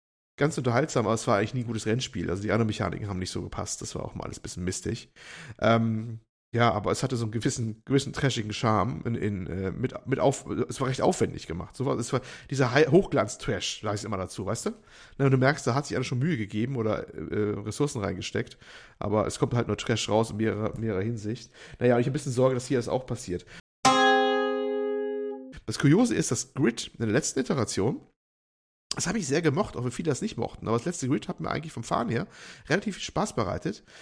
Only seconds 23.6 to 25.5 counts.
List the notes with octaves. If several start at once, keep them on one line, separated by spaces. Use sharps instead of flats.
C4 G#4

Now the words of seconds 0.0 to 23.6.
ganz unterhaltsam, aber es war eigentlich nie ein gutes Rennspiel. Also die anderen Mechaniken haben nicht so gepasst, das war auch mal alles ein bisschen mistig. Ähm, ja, aber es hatte so einen gewissen, gewissen trashigen Charme in, in, äh, mit, mit auf, es war recht aufwendig gemacht. So war, es war dieser Hochglanz-Trash, sag ich immer dazu, weißt du? Na, du merkst, da hat sich einer schon Mühe gegeben oder äh, Ressourcen reingesteckt, aber es kommt halt nur Trash raus in mehrerer, mehrerer Hinsicht. Naja, und ich habe ein bisschen Sorge, dass hier das auch passiert.